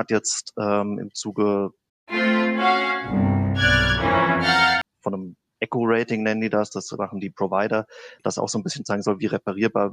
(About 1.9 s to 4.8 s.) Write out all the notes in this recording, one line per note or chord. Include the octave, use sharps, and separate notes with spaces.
A3 C4 F4
C#4 F#4 F5
G1 C2
B1 D5 F6 F#6 G#6
F2 E3 A#3 C#4
F5 F#5 A#5 F6 G6 A6